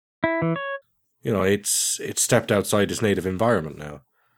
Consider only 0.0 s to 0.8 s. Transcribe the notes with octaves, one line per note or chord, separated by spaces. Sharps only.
E4
E3
C#5